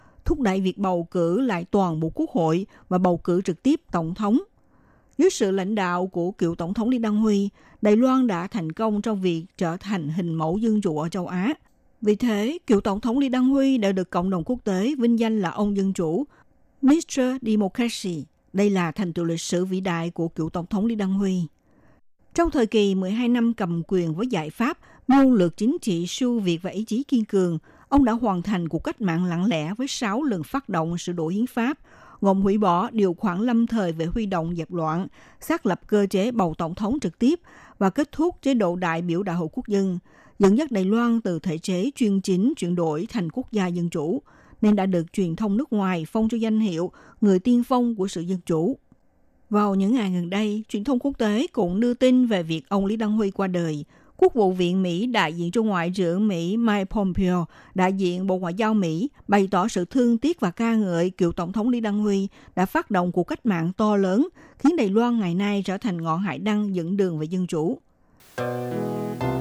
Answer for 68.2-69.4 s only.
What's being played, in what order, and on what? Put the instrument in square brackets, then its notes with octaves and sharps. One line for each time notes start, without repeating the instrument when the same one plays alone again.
[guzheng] B2 [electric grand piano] C5 D5
[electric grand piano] E3 [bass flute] G#3
[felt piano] C2 [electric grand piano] F4 A5 [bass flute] B4 [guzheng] C6